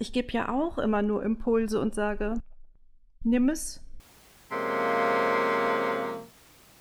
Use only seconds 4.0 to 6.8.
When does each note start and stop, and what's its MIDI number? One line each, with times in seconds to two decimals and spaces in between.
4.52 6.23 48
4.52 6.23 53
4.52 6.23 56
4.52 6.23 58
4.52 6.23 61